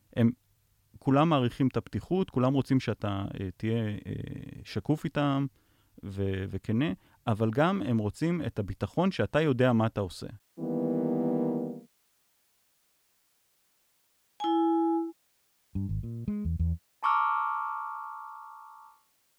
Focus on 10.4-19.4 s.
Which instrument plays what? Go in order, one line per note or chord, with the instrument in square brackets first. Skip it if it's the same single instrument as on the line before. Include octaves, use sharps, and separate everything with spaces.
[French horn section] D#3 E3 G3 A#3 B3
[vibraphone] E4 G#5
[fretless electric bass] G2
G#1
A#2
G#3
E2
E2
[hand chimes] A5 A#5 C#6 D6 E6 F6